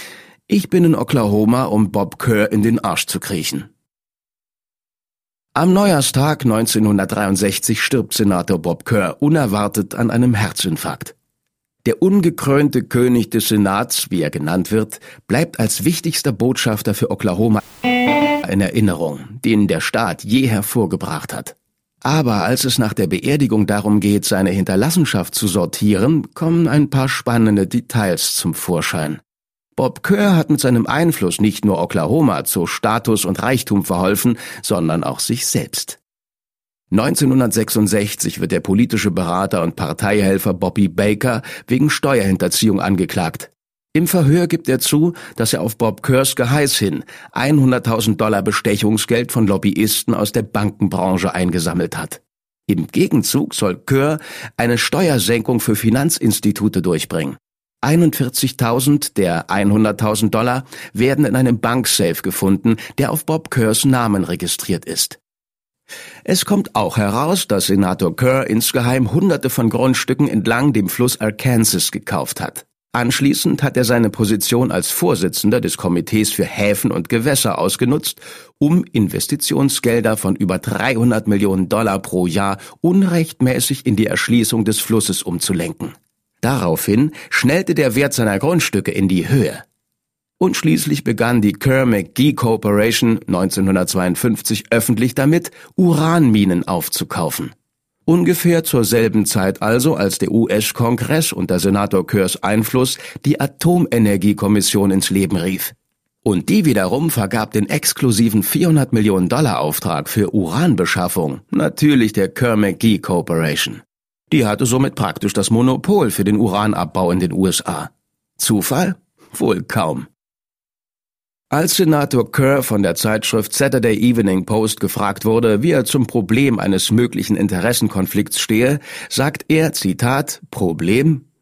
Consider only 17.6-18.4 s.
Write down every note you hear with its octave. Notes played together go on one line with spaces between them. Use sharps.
B3
D4
D4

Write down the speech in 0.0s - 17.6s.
ich bin in Oklahoma, um Bob Kerr in den Arsch zu kriechen. Am Neujahrstag 1963 stirbt Senator Bob Kerr unerwartet an einem Herzinfarkt. Der ungekrönte König des Senats, wie er genannt wird, bleibt als wichtigster Botschafter für Oklahoma